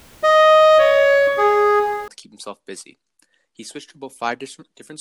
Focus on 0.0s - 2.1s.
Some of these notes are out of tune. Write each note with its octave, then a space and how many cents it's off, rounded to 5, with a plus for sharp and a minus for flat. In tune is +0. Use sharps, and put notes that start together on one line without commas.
D#5 +5
C#5 +15
G#4 -5